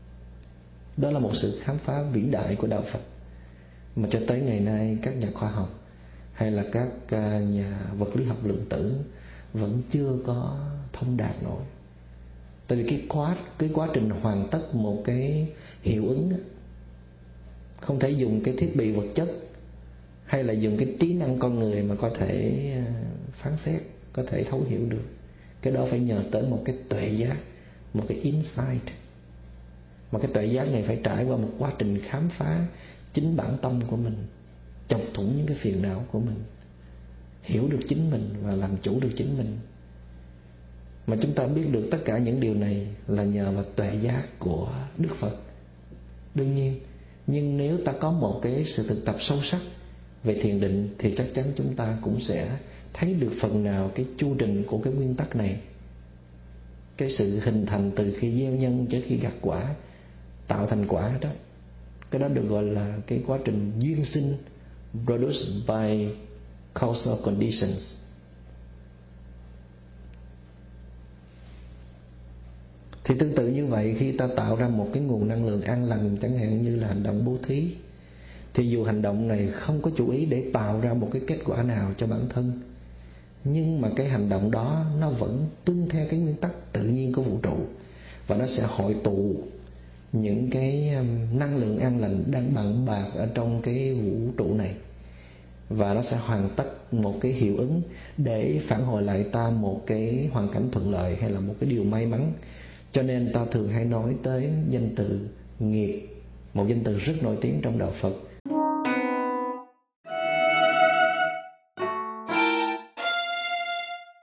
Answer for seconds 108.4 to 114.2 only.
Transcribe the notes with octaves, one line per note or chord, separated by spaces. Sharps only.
C#4 D#4
B3 C4
E5 F#5
A3 F#4 F#5
E4 F4 A#4 G5 A5
F5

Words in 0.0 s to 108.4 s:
đó là một sự khám phá vĩ đại của đạo phật. Mà cho tới ngày nay, các nhà khoa học hay là các à, nhà vật lý học lượng tử vẫn chưa có thông đạt nổi. Tại vì cái quá cái quá trình hoàn tất một cái hiệu ứng không thể dùng cái thiết bị vật chất hay là dùng cái trí năng con người mà có thể à, phán xét, có thể thấu hiểu được. Cái đó phải nhờ tới một cái tuệ giác, một cái insight mà cái tuệ giác này phải trải qua một quá trình khám phá chính bản tâm của mình, chọc thủng những cái phiền não của mình, hiểu được chính mình và làm chủ được chính mình. Mà chúng ta biết được tất cả những điều này là nhờ vào tuệ giác của đức phật. Đương nhiên, nhưng nếu ta có một cái sự thực tập sâu sắc về thiền định thì chắc chắn chúng ta cũng sẽ thấy được phần nào cái chu trình của cái nguyên tắc này. Cái sự hình thành từ khi gieo nhân cho khi gặt quả tạo thành quả đó. Cái đó được gọi là cái quá trình duyên sinh, produced by causal conditions. Thì tương tự như vậy, khi ta tạo ra một cái nguồn năng lượng an lành, chẳng hạn như là hành động bố thí, thì dù hành động này không có chủ ý để tạo ra một cái kết quả nào cho bản thân, nhưng mà cái hành động đó nó vẫn tuân theo cái nguyên tắc tự nhiên của vũ trụ, và nó sẽ hội tụ những cái um, năng lượng an lành đang bằng bạc ở trong cái vũ trụ này. Và nó sẽ hoàn tất một cái hiệu ứng để phản hồi lại ta một cái hoàn cảnh thuận lợi hay là một cái điều may mắn. Cho nên ta thường hay nói tới danh từ nghiệp, một danh từ rất nổi tiếng trong đạo Phật,